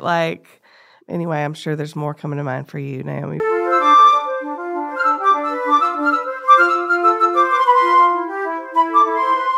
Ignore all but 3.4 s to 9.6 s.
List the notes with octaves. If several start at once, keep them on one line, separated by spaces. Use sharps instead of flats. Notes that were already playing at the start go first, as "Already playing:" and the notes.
Already playing: A4
F4
C5
E6
D4 D6
A4
D4
C5
D4
F4
D4
C5
F6
D4 E6
G4 D6
D4
E6
B4
D4 D6
F4 E6
D4
F6
B4 E6
C5
C5
D6
F4 F6
E6
F4
F4 F6
A4 E6
F4 E6
C5 D6
B4 D6
C6
B4 B5
C6
F4
F4
E4
G4
E4
C5
E4 B5
A4
D6
E4
C6
C5
B4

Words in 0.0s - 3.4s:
Like, anyway, I'm sure there's more coming to mind for you, Naomi.